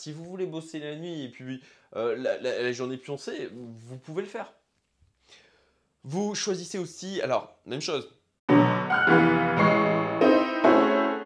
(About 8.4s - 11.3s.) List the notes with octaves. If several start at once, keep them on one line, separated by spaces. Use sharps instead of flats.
B2 D3 F#3
F#5 F6 F#6
F1 E3 B3 F5
A1 G#3 D#5 C#6 C7
C4 D#4 E4
A3 C4 C#4 E4 F#4 G#4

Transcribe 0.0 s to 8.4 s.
Si vous voulez bosser la nuit et puis euh, la, la, journée pioncée, vous pouvez le faire. Vous choisissez aussi, alors même chose,